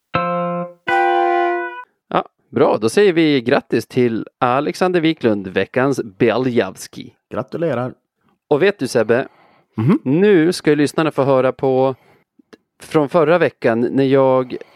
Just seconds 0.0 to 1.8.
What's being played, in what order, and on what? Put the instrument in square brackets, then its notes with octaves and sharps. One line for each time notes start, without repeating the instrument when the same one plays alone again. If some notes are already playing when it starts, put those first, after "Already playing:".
[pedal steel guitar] F3 C5 E6
[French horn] F4 [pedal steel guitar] B4 [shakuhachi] G5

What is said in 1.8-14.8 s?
Ja, bra, då säger vi grattis till Alexander Wiklund, veckans Beljavski. Gratulerar! Och vet du Sebbe, mm -hmm. nu ska lyssnarna få höra på från förra veckan när jag,